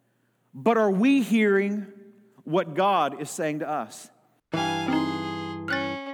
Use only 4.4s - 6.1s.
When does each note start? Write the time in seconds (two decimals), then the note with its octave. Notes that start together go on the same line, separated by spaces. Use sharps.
4.54 G2 E3 F5 G#5
4.88 C4 D#4 G#4 C6
5.68 C#4 F6 F#6 A6